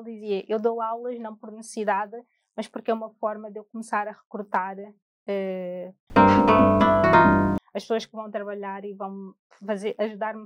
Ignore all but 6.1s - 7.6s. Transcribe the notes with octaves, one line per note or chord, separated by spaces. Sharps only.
G2 A#3 C4
G2
A3 B3
G2
G2 D4 E4
E3 F#4
D#4 F4
G2